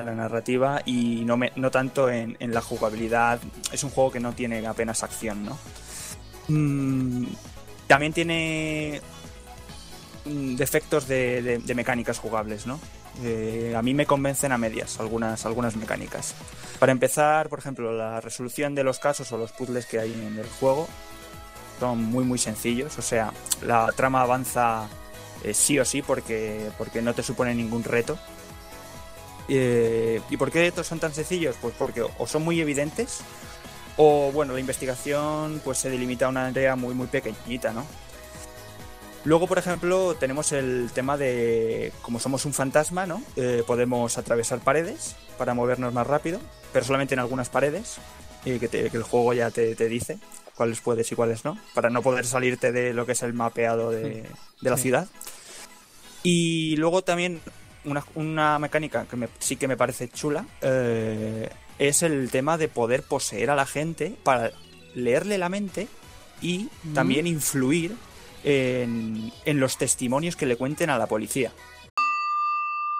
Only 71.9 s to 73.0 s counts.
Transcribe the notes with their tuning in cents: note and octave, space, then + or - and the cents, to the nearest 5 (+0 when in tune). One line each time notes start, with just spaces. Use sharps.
D6 +30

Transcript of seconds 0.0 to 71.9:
en la narrativa y no, tanto en, la jugabilidad. Es un juego que no tiene apenas acción, ¿no? Mm, también tiene mm, defectos de, de- de mecánicas jugables, ¿no? Eh, a mí me convencen a medias algunas, algunas mecánicas. Para empezar, por ejemplo, la resolución de los casos o los puzzles que hay en el juego son muy muy sencillos. O sea, la trama avanza eh, sí o sí porque, porque no te supone ningún reto. Eh, ¿Y por qué estos son tan sencillos? Pues porque o son muy evidentes o bueno, la investigación pues se delimita a una área muy muy pequeñita, ¿no? Luego, por ejemplo, tenemos el tema de, como somos un fantasma, ¿no? Eh, podemos atravesar paredes para movernos más rápido, pero solamente en algunas paredes, que, que el juego ya te, te dice cuáles puedes y cuáles no, para no poder salirte de lo que es el mapeado de, de la Sí. ciudad. Y luego también una, una mecánica que me- sí que me parece chula eh, es el tema de poder poseer a la gente para leerle la mente y también influir en, en los testimonios que le cuenten a la policía.